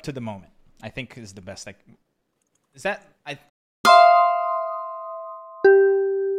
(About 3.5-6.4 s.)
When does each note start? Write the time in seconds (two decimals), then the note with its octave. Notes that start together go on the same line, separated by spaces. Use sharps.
3.85 E5 F5 C6 D#6
5.64 G4